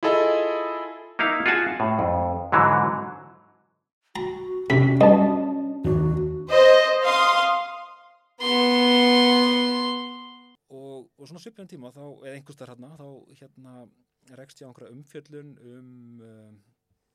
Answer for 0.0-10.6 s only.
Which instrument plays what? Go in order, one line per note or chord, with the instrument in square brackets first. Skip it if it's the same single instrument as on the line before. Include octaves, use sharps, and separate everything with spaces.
[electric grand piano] E4 F4 G#4 A4 D#5
[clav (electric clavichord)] A#3 D#4 E4 F5
F4 F#4 G#4 F#5 G#5 A5
A2
F2
G#2 D3 E3 F#3
[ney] F#4 [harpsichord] A#5
[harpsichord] C3 [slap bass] C#4 D4 [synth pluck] B6
[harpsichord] G2 [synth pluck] D#5 A5
[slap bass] D#2 D4 [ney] F#4
[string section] C5 D#5
F5 C6 D#6
[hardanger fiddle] B3 C6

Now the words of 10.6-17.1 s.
og, og svona sviplega tíma, þá, eða einhverstar hérna, þá hérna rekst ég á einhverja umfjöllun um, um,